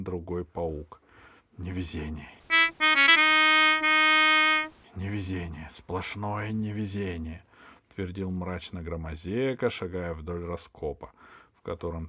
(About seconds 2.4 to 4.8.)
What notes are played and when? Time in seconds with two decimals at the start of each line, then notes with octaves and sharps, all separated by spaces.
2.51 E4
2.81 D#4
2.95 C#4
3.08 E4
3.17 D#4
3.83 D#4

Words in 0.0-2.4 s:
другой паук. «Невезение,